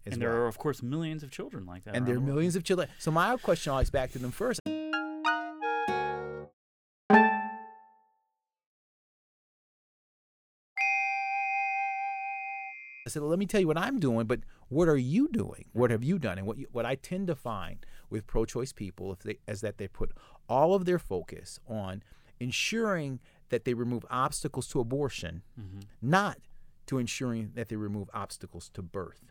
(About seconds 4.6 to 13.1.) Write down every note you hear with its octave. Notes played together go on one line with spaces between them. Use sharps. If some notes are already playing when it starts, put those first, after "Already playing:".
D#4
G#5 F6
F5 A#5 D#6 F#6
A#4 G#5
D2 F#4 A#4
G#3 A3 G5 A5
G5 C7 D7 D#7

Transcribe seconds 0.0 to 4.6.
And well. there are, of course, millions of children like that. and there are the millions of children. So my question always back to them first.